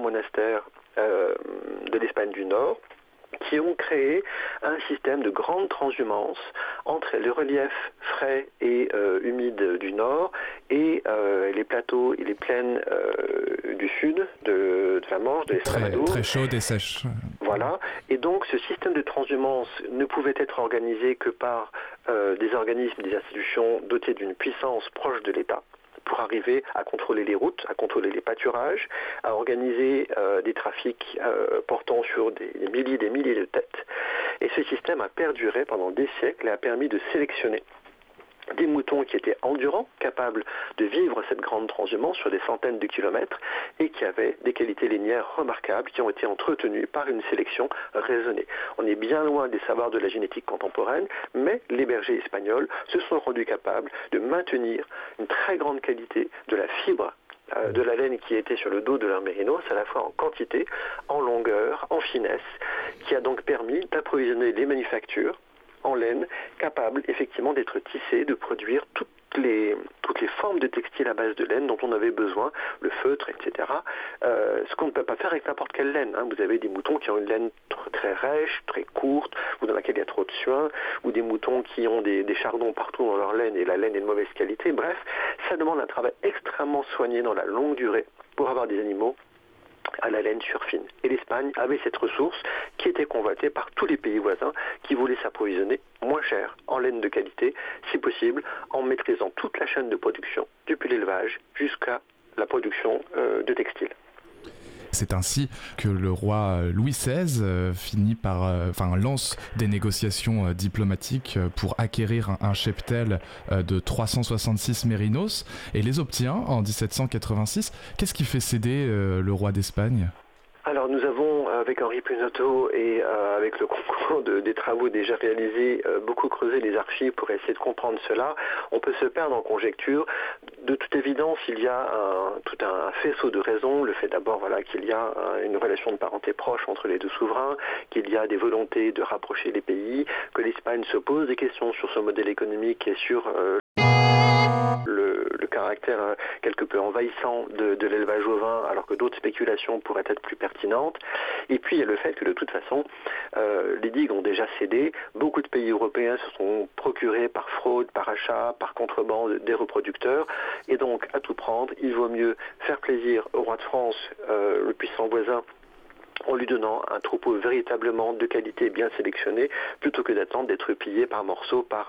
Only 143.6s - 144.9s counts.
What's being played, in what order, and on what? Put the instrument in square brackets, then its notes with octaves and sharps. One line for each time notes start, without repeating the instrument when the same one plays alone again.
[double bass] B2 [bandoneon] A#3 B3 [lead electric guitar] G#4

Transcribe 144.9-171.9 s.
le, caractère euh, quelque peu envahissant de, l'élevage au vin, alors que d'autres spéculations pourraient être plus pertinentes. Et puis il y a le fait que de toute façon, euh, les digues ont déjà cédé. Beaucoup de pays européens se sont procurés par fraude, par achat, par contrebande des reproducteurs. Et donc, à tout prendre, il vaut mieux faire plaisir au roi de France, euh, le puissant voisin, en lui donnant un troupeau véritablement de qualité bien sélectionné, plutôt que d'attendre d'être pillé par morceaux par